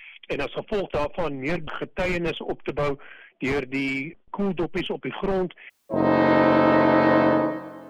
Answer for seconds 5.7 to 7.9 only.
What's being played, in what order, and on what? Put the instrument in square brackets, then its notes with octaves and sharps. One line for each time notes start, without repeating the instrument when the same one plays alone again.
[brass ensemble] F#1 E3 A3 D#4 C5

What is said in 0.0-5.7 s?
en as gevolg daarvan meer getuienis op te bou deur die koeldoppies op die grond